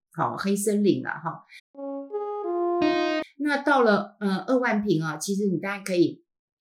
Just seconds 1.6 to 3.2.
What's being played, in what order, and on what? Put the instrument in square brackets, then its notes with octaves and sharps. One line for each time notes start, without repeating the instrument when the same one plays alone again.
[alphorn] C#4
G#4
F4
[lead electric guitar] D#4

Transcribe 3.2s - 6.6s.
那到了呃二万坪啊，其实你大概可以